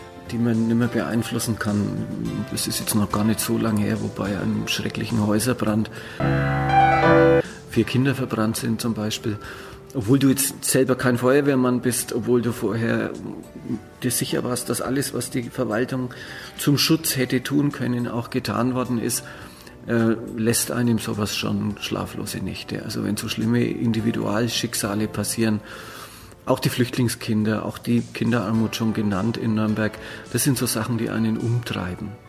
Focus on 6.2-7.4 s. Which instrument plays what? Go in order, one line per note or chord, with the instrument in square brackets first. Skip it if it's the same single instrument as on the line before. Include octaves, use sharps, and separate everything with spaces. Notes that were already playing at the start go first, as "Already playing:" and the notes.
Already playing: [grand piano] C#2 C#3 E3 E5
G5
F#5
E5
C#2 C#3 E3 B4 D5